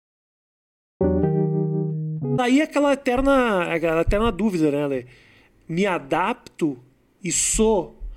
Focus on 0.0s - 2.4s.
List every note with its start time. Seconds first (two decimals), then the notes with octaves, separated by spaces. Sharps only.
1.01 E2 F#3 D4 G4
1.23 D#3 F#3 D#4 G4
2.22 C#3 B3 G#4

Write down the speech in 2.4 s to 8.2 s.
aí é aquela eterna, aquela eterna dúvida, né, Ale? Me adapto e sou